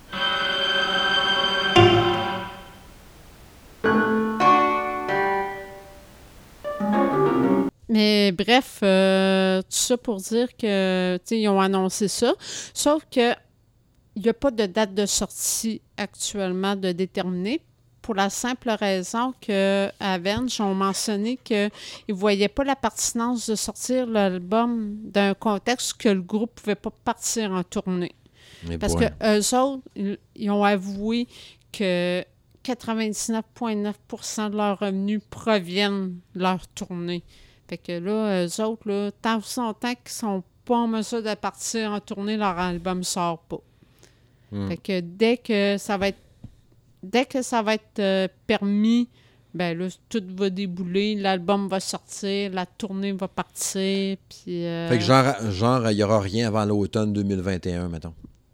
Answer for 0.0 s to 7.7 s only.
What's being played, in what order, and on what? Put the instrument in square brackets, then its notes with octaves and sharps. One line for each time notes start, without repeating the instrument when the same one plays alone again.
[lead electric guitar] F#3 G3 [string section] G6
[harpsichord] F4
[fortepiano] A3 F#6
[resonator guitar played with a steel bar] D4 F#4
G3
[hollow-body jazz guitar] D5
G#3
C#4 F4 C5 C#5 D#5 G#5
D3 C#4 G4
C3 E4 F4 A#4
F#2 G3 C#4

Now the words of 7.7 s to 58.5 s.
Mais bref, euh, tout ça pour dire que, ils ont annoncé ça. Sauf que il n'y a pas de date de sortie actuellement de déterminée pour la simple raison que Avenge ont mentionné qu'ils ne voyaient pas la pertinence de sortir l'album d'un contexte que le groupe ne pouvait pas partir en tournée. Mais Parce boy. que eux autres, ils, ils ont avoué que 99,9% de leurs revenus proviennent de leur tournée. Fait que là, eux autres, là, tant que longtemps qu'ils sont pas en mesure de partir en tournée, leur album sort pas. Hmm. Fait que dès que ça va être dès que ça va être euh, permis, ben là, tout va débouler, l'album va sortir, la tournée va partir, puis euh, Fait que genre, genre, il n'y aura rien avant l'automne 2021, mettons.